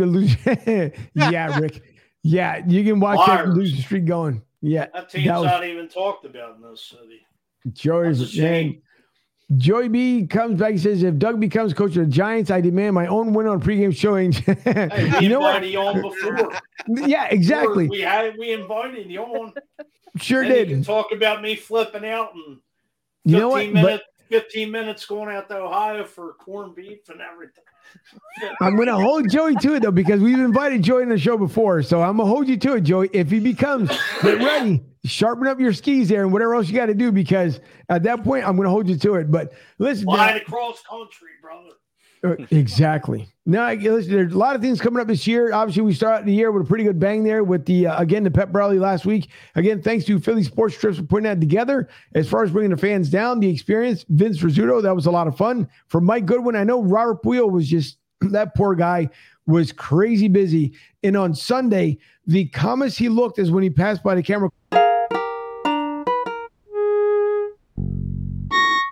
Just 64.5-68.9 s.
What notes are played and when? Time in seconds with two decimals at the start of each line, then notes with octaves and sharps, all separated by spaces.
64.72 G#4 A#4 F5
65.11 G4 A#4
65.65 D4 A#5
66.07 B4
66.26 A#4
66.69 G#4
67.78 F#1
68.52 C#6 A#6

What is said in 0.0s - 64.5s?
it loose. yeah, Rick. Yeah, you can watch that Flyers. lose streak going. Yeah, That team's That was- not even talked about in this city. Joey's That's a shame. Joey B comes back and says, if Doug becomes coach of the Giants, I demand my own win on pregame showing. Hey, you know what? invited you on before. Yeah, exactly. We had we invited you on. Sure And you did. can talk about me flipping out and You know 15 what? But minutes, 15 minutes going out to Ohio for corned beef and everything. I'm going to hold Joey to it though because we've invited Joey on the show before. So I'm going to hold you to it, Joey. If he becomes, get ready, sharpen up your skis there and whatever else you got to do because at that point I'm going to hold you to it. But listen, Flying across country, brother. Exactly. Now, listen, there's a lot of things coming up this year. Obviously, we start the year with a pretty good bang there with the, uh, again, the pep rally last week. Again, thanks to Philly Sports Trips for putting that together. As far as bringing the fans down, the experience, Vince Rizzuto, that was a lot of fun. For Mike Goodwin, I know Robert Puyo was just, that poor guy was crazy busy. And on Sunday, the calmest he looked is when he passed by the camera a